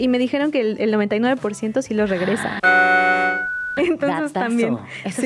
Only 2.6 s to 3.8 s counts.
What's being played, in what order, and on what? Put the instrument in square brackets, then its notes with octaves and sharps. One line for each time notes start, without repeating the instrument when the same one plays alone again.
[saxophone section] G2 F#3 F#5 [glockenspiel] F#6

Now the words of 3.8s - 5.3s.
Entonces Datazo. también... Sí.